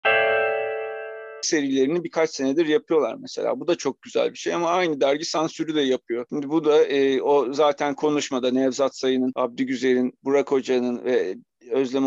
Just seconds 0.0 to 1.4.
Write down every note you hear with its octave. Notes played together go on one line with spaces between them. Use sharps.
A4 C#5 D5 E5 F5 G5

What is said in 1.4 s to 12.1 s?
serilerini birkaç senedir yapıyorlar mesela. Bu da çok güzel bir şey ama aynı dergi sansürü de yapıyor. Şimdi bu da e, o zaten konuşmada Nevzat Sayın'ın, Abdü Güzel'in, Burak Hoca'nın ve Özlem